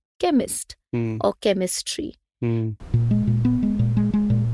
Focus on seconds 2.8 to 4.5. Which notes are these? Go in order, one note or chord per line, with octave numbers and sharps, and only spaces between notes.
A#2
G#3
A#2
B3
G#3
A#2
G#3
G#3
A#2